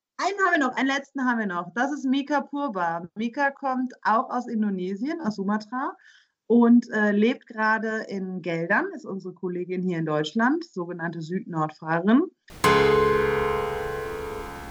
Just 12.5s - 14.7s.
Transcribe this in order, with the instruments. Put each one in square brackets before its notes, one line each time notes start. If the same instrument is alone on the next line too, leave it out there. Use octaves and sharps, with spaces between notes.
[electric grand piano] C#2 C6 [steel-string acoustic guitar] G#4 A4 B4